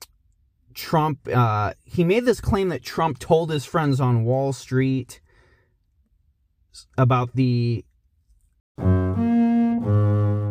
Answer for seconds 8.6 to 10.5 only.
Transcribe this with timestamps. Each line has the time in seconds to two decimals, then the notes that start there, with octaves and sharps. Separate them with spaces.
8.79 F#2
9.18 A#3
9.82 G#2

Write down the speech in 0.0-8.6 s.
Trump. Uh, he made this claim that Trump told his friends on Wall Street about the